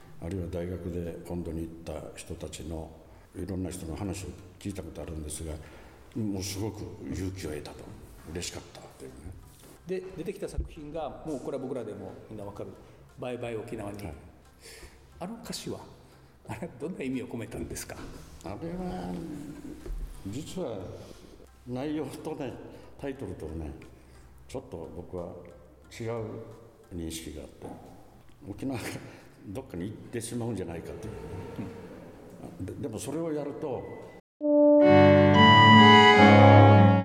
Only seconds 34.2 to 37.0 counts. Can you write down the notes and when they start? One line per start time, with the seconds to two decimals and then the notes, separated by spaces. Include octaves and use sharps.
34.43 D4
34.83 G2 D3 F#4
35.35 A2 B5
35.76 G#4 F#5
36.16 C#2 G#2 C#4
36.74 F#3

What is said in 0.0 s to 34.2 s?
あるいは大学で本土に行った人たちのいろんな人の話を聞いたことあるんですがもうすごく勇気を得たと。嬉しかったというねで出てきた作品がもうこれは僕らでもみんなわかる「バイバイ沖縄に」はい、あの歌詞はあれどんな意味を込めたんですか？あれは実は内容とねタイトルとねちょっと僕は違う認識があって沖縄がどっかに行ってしまうんじゃないかという、うん、ででもそれをやると